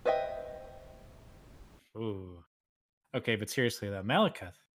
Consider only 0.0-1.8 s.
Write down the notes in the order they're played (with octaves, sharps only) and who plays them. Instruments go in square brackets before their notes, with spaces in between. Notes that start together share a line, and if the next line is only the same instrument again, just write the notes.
[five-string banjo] B4 C5 D#5 E5 G5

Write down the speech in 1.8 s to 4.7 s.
ooh, ooh. okay, but seriously though, Malekith